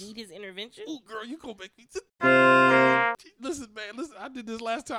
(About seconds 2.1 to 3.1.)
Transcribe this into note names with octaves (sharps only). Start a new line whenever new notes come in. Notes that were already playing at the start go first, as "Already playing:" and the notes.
C3 F4 C5
A#3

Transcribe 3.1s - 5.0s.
listen, man. Listen, I did this last time.